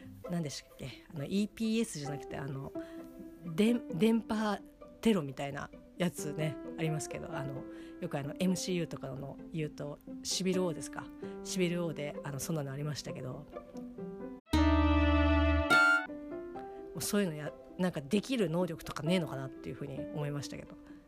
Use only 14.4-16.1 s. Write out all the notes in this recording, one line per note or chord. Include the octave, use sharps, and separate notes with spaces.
D#2 D4 D#4 E5
F#5 A5 F6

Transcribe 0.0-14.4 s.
何でしたっけあの EPS じゃなくてあの 電波テロみたいなやつねありますけどあの よくあの MCU とかの言うとシビル王ですか シビル王であのそんなのありましたけど